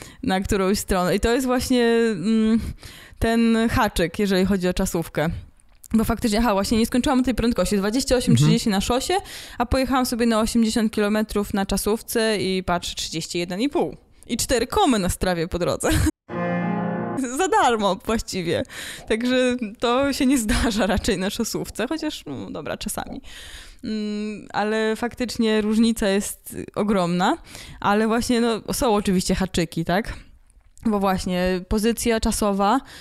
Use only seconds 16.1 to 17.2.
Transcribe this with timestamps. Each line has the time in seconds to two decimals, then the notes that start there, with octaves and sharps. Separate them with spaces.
16.29 A#2 F3
16.45 C4
16.62 G#3
16.78 C2
16.94 A#2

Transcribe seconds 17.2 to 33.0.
Za darmo właściwie. Także to się nie zdarza raczej na szosówce, chociaż no dobra, czasami. Mm, ale faktycznie różnica jest ogromna, ale właśnie no, są oczywiście haczyki, tak? Bo właśnie pozycja czasowa